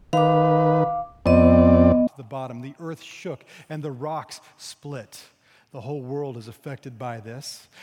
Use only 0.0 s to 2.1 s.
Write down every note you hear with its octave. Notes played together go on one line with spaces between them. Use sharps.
D#3 B4 F5 D6
F2 B3 C4 D5 D#5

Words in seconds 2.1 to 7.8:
to the bottom. The earth shook and the rocks split. The whole world is affected by this.